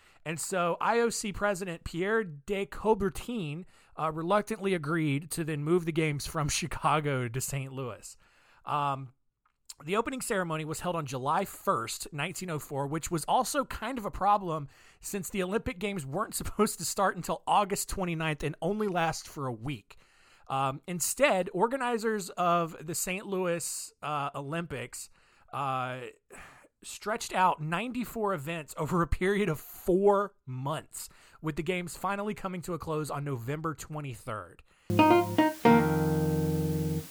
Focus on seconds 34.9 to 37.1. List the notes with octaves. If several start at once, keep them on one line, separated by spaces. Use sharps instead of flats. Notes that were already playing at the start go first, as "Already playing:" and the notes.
Already playing: G#2 F3
D#4
F4
D#4
F2 D#3 A#3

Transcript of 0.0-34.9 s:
And so IOC President Pierre de Coubertin uh, reluctantly agreed to then move the games from Chicago to St. Louis. Um, the opening ceremony was held on July 1st, 1904, which was also kind of a problem since the Olympic Games weren't supposed to start until August 29th and only last for a week. Um, instead, organizers of the St. Louis uh, Olympics uh, stretched out 94 events over a period of four months, with the games finally coming to a close on November 23rd.